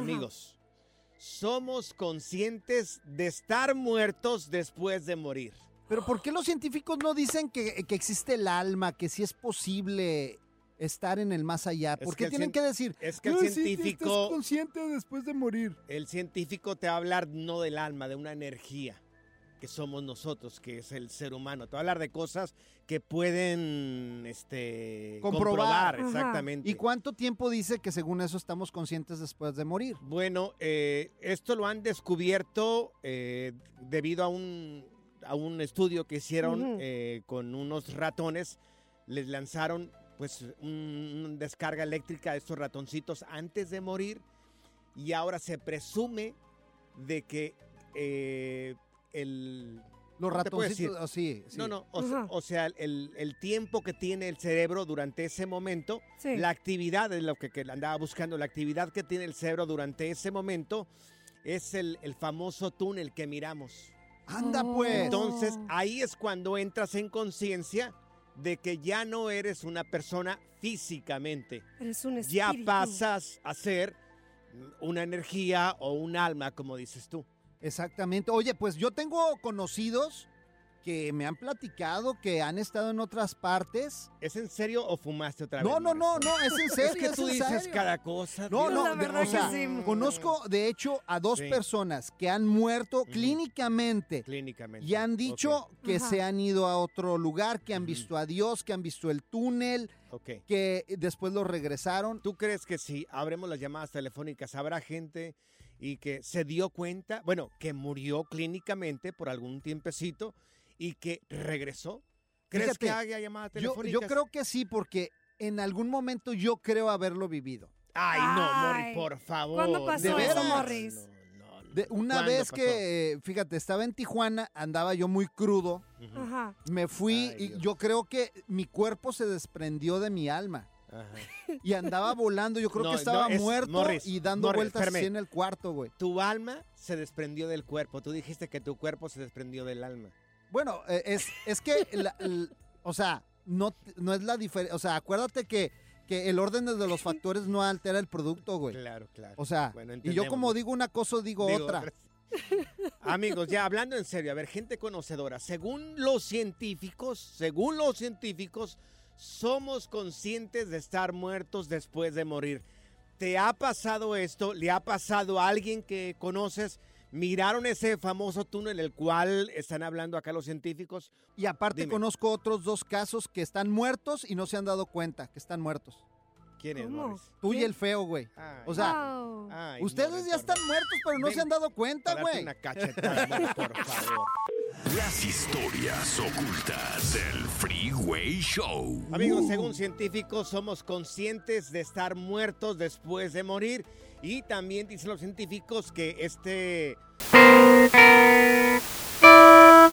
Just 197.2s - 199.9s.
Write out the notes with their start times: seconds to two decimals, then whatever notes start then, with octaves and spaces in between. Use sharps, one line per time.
197.34 B3 A#4 C5
197.94 B3 A#4
199.24 E4 D5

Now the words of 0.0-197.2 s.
amigos, somos conscientes de estar muertos después de morir. Pero ¿por qué los científicos no dicen que, que existe el alma, que sí es posible estar en el más allá? ¿Por Es qué tienen cien- que decir? es que el "No, sí, científico- estás consciente después de morir. El científico te va a hablar no del alma, de una energía que somos nosotros, que es el ser humano. Te va a hablar de cosas que pueden este, Comprobar. exactamente. ¿Y cuánto tiempo dice que según eso estamos conscientes después de morir? Bueno, eh, esto lo han descubierto eh, debido a un, a un estudio que hicieron eh, con unos ratones. Les lanzaron pues un- una descarga eléctrica a estos ratoncitos antes de morir y ahora se presume de que eh, el, Los ¿cómo te puedo ratoncitos, oh, sí, sí. No, no, o, sea- o sea, el, el tiempo que tiene el cerebro durante ese momento, la actividad es lo que, que andaba buscando, la actividad que tiene el cerebro durante ese momento es el, el famoso túnel que miramos. Anda pues. Entonces, ahí es cuando entras en conciencia de que ya no eres una persona físicamente. Eres un Ya pasas a ser una energía o un alma, como dices tú. Exactamente. Oye, pues yo tengo conocidos que me han platicado que han estado en otras partes. ¿Es en serio o fumaste otra No, vez? no, no, no, es en serio. Es que es tú en dices serio. cada cosa. No, Dios. no, de- o sea, conozco de hecho a dos Sí. personas que han muerto clínicamente Clínicamente. y han dicho que Ajá. se han ido a otro lugar, que han visto a Dios, que han visto el túnel, Ok. que después lo regresaron. ¿Tú crees que si abremos las llamadas telefónicas habrá gente y que se dio cuenta, bueno, que murió clínicamente por algún tiempecito y que regresó? ¿Crees Fíjate, que haya llamadas telefónicas? yo creo que sí, porque en algún momento yo creo haberlo vivido. Ay, no. Morris, por favor. ¿Cuándo pasó ¿De eso? Morris? De una ¿Cuándo vez pasó? que, eh, fíjate, estaba en Tijuana, andaba yo muy crudo, Ajá. me fui y yo creo que mi cuerpo se desprendió de mi alma. Y andaba volando, yo creo No, que estaba no, es- muerto Morris, y dando Morris, vueltas espérame. así en el cuarto, güey. Tu alma se desprendió del cuerpo. Tú dijiste que tu cuerpo se desprendió del alma. Bueno, eh, es, es que, la- o sea, no, no es la diferencia, o sea, acuérdate que, que el orden de los factores no altera el producto, güey. Claro, claro. O sea, Bueno, y yo como digo una cosa, digo, Digo otra. otra. Amigos, ya hablando en serio, a ver, gente conocedora, según los científicos, según los científicos, somos conscientes de estar muertos después de morir. ¿Te ha pasado esto? ¿Le ha pasado a alguien que conoces? ¿Miraron ese famoso túnel el cual están hablando acá los científicos? Y aparte Dime. conozco otros dos casos que están muertos y no se han dado cuenta que están muertos. ¿Quién es, Morris? Tú y el feo, güey. O sea, Wow. Ay, ustedes Morris, ya están muertos, pero no Ven, se han dado cuenta, güey. una cachetada, por favor. Las historias ocultas del Freeway Show. Amigos, Uh. según científicos, somos conscientes de estar muertos después de morir. Y también dicen los científicos que este,